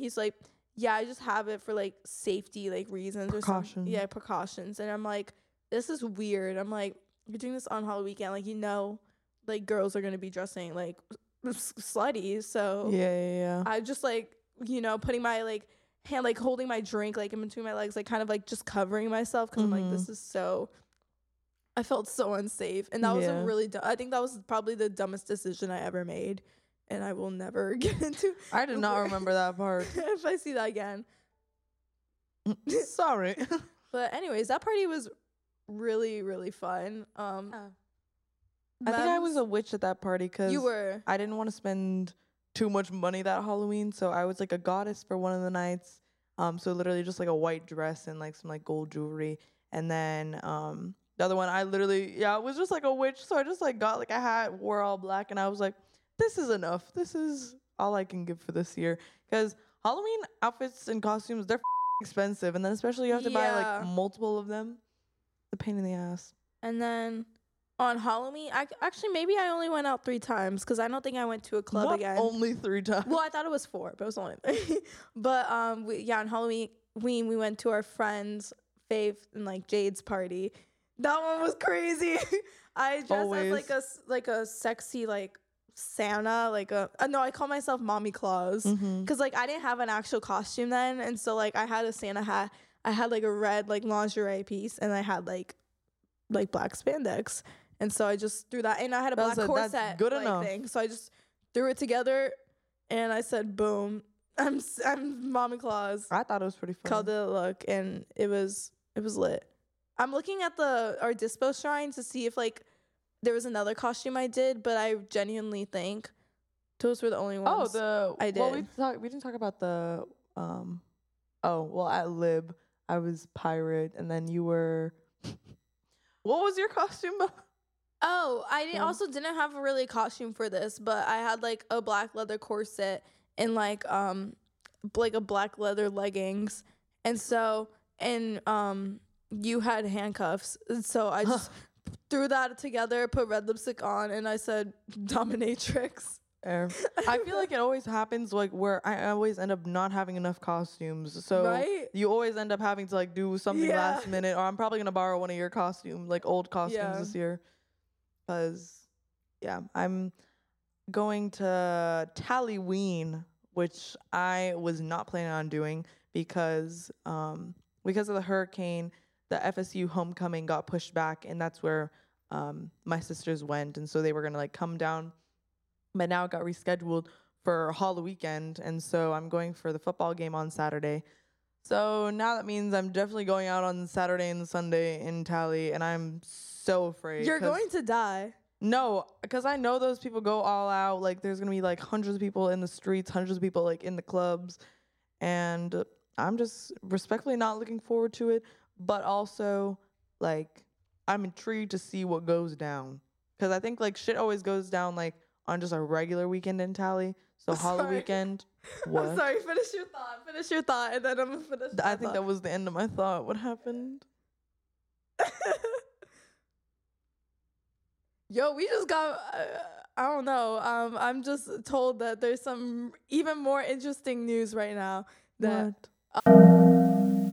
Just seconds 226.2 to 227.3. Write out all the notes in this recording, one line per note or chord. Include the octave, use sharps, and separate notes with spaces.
F3 G3 C4 A#4 F5